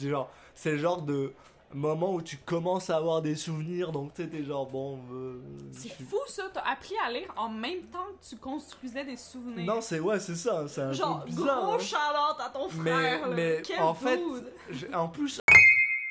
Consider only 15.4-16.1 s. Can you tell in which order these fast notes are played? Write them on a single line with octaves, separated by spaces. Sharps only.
C#7 D#7 C7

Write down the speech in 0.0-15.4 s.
genre c'est le genre de moment où tu commences à avoir des souvenirs donc tu sais t'es genre bon euh, C'est suis- fou ça, t'as appris à lire en même temps que tu construisais des souvenirs. Non, c'est ouais, c'est ça, c'est un Genre, peu bizarre. gros hein. shout-out à ton Mais- frère, là. mais Quel en fait, En plus,